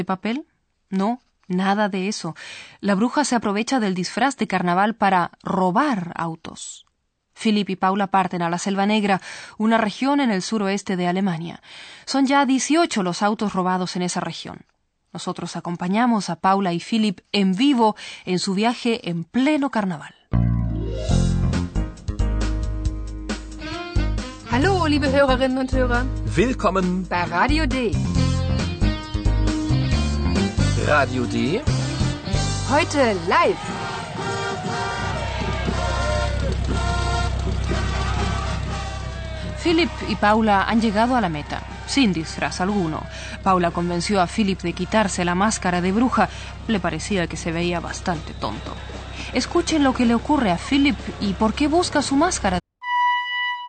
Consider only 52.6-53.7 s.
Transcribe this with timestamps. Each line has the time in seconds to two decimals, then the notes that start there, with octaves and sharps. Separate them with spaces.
52.83 B5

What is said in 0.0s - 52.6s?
papel. No, nada de eso. La bruja se aprovecha del disfraz de carnaval para robar autos. Philip y Paula parten a la Selva Negra, una región en el suroeste de Alemania. Son ya 18 los autos robados en esa región. Nosotros acompañamos a Paula y Philip en vivo en su viaje en pleno carnaval. Hallo, liebe Hörerinnen und Hörer. Willkommen bei Radio D. Radio D. Heute live. Philip y Paula han llegado a la meta, sin disfraz alguno. Paula convenció a Philip de quitarse la máscara de bruja. Le parecía que se veía bastante tonto. Escuchen lo que le ocurre a Philip y por qué busca su máscara